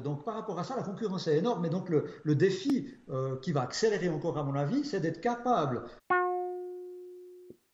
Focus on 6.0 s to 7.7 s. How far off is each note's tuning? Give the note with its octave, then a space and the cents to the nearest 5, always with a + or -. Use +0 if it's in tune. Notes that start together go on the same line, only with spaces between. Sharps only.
F#4 -45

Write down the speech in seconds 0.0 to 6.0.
Donc, par rapport à ça, la concurrence est énorme. Et donc, le, défi euh, qui va accélérer encore, à mon avis, c'est d'être capable